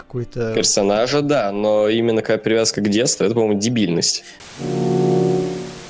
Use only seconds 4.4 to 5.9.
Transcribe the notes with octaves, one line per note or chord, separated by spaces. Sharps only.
C#3 F3 A#3 D4 F#4